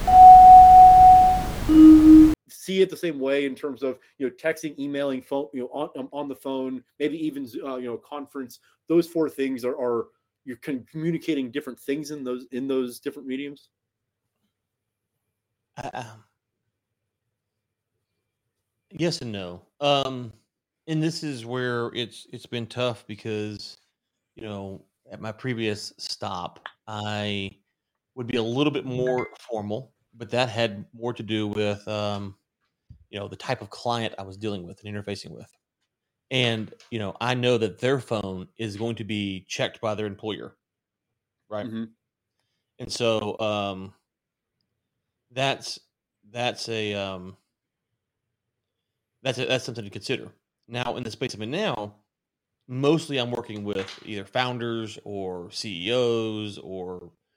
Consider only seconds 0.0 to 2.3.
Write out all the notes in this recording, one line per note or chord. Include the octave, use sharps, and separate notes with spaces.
F#5
D#4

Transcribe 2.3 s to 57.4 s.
see it the same way in terms of you know texting, emailing, phone, you know on um, on the phone, maybe even uh, you know conference. Those four things are are you're communicating different things in those in those different mediums. Um, yes and no. Um, and this is where it's it's been tough because you know at my previous stop I would be a little bit more formal, but that had more to do with um, you know the type of client I was dealing with and interfacing with. And you know, I know that their phone is going to be checked by their employer, right? Mm-hmm. And so um, that's that's a um, that's a, that's something to consider. Now, in the space I'm in now, mostly I'm working with either founders or CEOs or